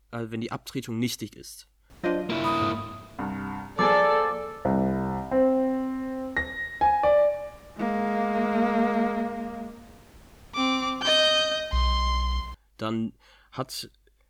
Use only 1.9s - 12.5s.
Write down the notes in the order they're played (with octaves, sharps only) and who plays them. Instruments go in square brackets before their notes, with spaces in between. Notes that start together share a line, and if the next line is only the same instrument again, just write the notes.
[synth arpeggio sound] F#3 D4 [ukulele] F4 C5 D#5
[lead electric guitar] A#3 E4 [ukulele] B4
[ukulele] B5 [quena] D#6
[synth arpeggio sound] F2 G#2
[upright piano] C2 G2
[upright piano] F3 A#3 G#4 [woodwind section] A4 [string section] D5 [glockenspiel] D6
[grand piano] C2
C4
A#6
G#5
D5
[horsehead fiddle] G#3 A#3
[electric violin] C4 D6
D#5 G6
[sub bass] B1 [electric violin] C6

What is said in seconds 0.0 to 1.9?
Also wenn die Abtretung nichtig ist,